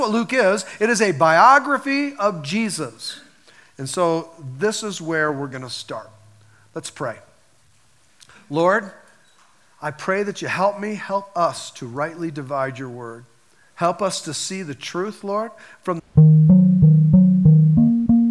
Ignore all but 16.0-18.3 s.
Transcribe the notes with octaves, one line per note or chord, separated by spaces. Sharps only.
D#3
F#3
D#3
F#3
D#3
A#3
A#3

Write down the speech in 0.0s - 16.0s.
what Luke is it is a biography of Jesus. And so this is where we're going to start. Let's pray. Lord, I pray that you help me, help us to rightly divide your word. Help us to see the truth, Lord, from